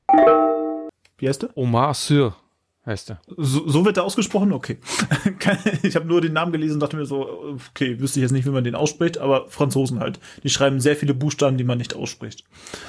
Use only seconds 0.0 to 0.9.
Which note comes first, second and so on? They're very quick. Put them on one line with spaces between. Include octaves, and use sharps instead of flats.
G5 D#4 E5 G4 A#4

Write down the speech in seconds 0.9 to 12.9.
Wie heißt der? Omar Syr heißt er. So, so wird er ausgesprochen? Okay. ich habe nur den Namen gelesen und dachte mir so, okay, wüsste ich jetzt nicht, wie man den ausspricht, aber Franzosen halt. Die schreiben sehr viele Buchstaben, die man nicht ausspricht.